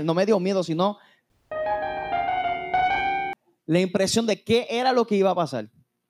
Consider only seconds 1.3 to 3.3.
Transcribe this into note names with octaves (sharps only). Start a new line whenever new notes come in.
D#5
G#5
G5
G5
F5
F#5
F5
F#5
G5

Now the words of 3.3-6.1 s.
la impresión de qué era lo que iba a pasar.